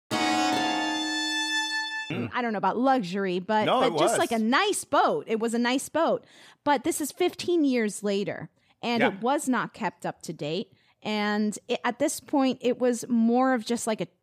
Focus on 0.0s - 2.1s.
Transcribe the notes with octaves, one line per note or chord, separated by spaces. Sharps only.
C#4 D#4 C5 F#5
F5 G#5 A5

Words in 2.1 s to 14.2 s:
I don't know about luxury, but, No, but just like a nice boat. It was a nice boat. But this is 15 years later, and Yeah. it was not kept up to date. And it, at this point, it was more of just like a